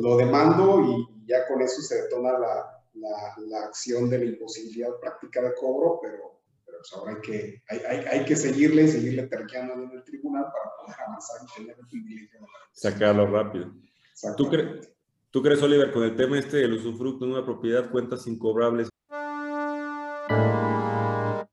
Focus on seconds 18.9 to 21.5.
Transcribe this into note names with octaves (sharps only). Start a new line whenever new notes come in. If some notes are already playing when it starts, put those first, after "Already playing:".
D4
A2 G3 G#3 A#3 D4 B5